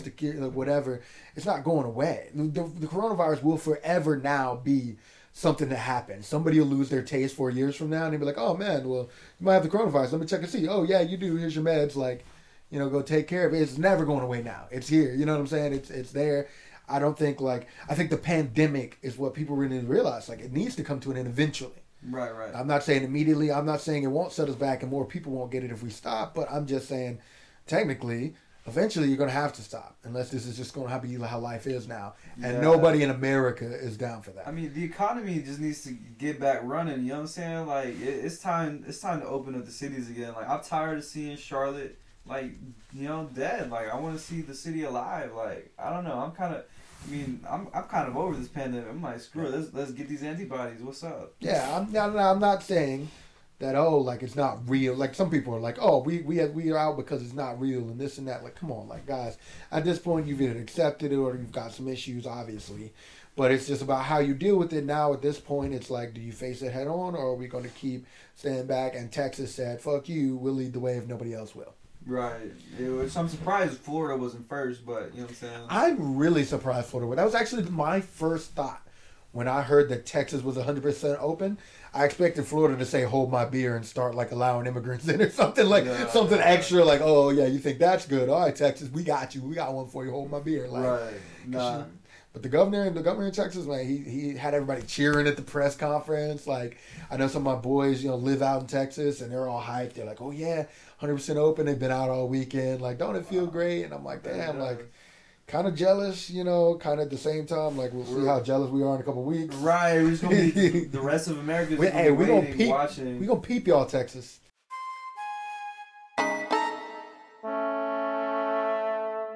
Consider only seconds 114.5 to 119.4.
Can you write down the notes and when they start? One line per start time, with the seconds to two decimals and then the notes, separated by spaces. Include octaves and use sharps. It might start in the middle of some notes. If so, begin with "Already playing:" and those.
114.71 C6
115.17 G#5
116.18 C#3 G#3 D#4 B6
116.51 D#4 A4 A#5
117.45 A3 C#4